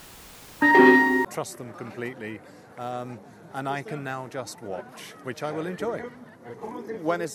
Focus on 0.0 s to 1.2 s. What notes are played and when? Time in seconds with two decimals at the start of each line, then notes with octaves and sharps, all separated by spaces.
0.62 D4 A#5
0.75 C4 F#4 G4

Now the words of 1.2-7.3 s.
trust them completely. Um, and I can now just watch, which I will enjoy. When is